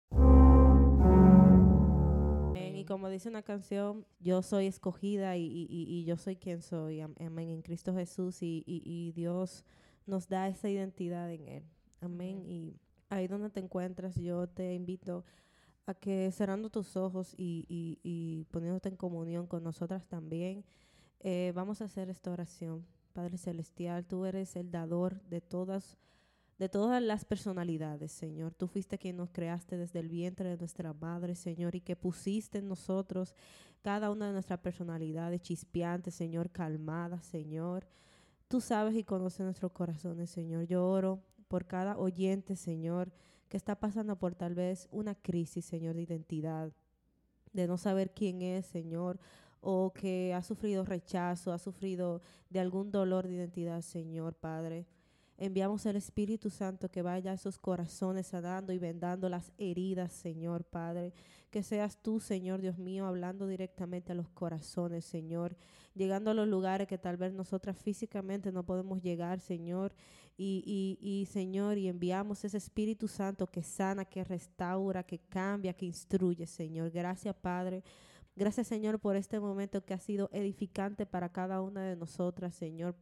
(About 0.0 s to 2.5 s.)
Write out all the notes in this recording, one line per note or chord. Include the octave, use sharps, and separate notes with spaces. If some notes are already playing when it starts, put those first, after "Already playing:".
C#2 C4
C#2 F#2 F#3
D2